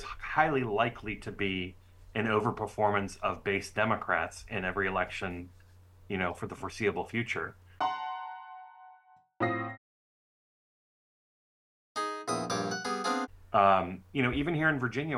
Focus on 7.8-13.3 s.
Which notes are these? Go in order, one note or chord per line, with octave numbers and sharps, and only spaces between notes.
F#5 A5 A#5 C6
A2 C4 F4 D#6 A#6 C7
D#4 G#4
A#1 E2 E5 D#6
A#1 G2 G3 C#5 D6
F#5
G3 B3 G#4
B3 C4 D4 F4 G#4